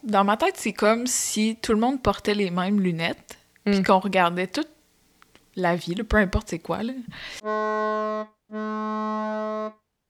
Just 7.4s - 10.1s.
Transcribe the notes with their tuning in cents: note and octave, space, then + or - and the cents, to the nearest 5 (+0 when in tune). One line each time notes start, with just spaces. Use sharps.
A3 -45
A3 -40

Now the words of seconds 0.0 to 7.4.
Dans ma tête, c'est comme si tout le monde portait les mêmes lunettes, puis Mm. qu'on regardait toute la vie, là, peu importe c'est quoi, là,